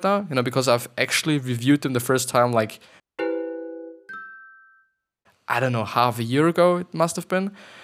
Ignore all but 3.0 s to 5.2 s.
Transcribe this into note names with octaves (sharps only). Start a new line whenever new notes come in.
E4 G4 B4 C5 G#5 F#6
E6 G6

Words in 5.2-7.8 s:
I don't know, half a year ago it must have been.